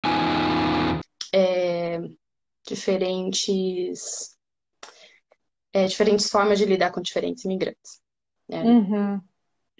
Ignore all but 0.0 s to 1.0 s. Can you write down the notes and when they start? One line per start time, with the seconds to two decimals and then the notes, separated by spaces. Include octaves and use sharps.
0.05 E2 B3 D#4 F4 G#5